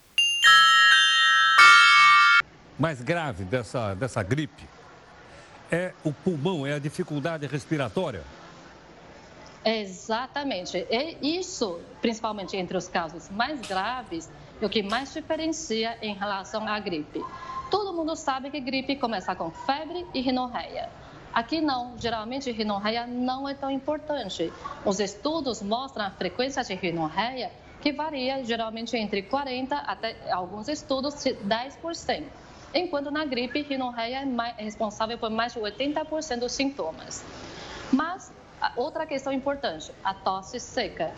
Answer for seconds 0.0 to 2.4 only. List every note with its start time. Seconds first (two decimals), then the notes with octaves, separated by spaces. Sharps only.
0.18 F7
0.43 E6 G#6 A#6 G7
0.91 G6 G#6
1.58 D6 F6 G6 A6 C#7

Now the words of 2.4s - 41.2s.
mais grave dessa, dessa gripe é o pulmão, é a dificuldade respiratória? Exatamente. E isso, principalmente entre os casos mais graves, é o que mais diferencia em relação à gripe. Todo mundo sabe que gripe começa com febre e rinorreia. Aqui não, geralmente rinorreia não é tão importante. Os estudos mostram a frequência de rinorreia que varia geralmente entre 40 até alguns estudos de 10% enquanto na gripe, rinorreia é, é responsável por mais de 80% dos sintomas. Mas outra questão importante, a tosse seca.